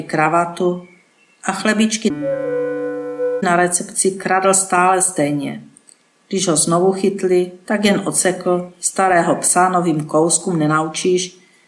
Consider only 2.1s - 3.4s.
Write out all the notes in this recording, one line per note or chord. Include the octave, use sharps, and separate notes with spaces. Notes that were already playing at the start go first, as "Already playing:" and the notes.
Already playing: D3
C#5
C5
B4
B4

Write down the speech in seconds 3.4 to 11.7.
na recepci kradl stále stejně. Když ho znovu chytli, tak jen odsekl, starého psa novým kouskům nenaučíš